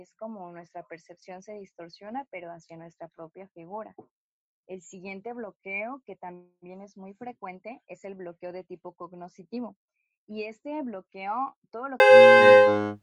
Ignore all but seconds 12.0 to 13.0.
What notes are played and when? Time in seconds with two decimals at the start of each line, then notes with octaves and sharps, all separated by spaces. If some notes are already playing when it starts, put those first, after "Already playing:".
Already playing: G#4 C5
12.12 A#2
12.39 G#2
12.67 G#2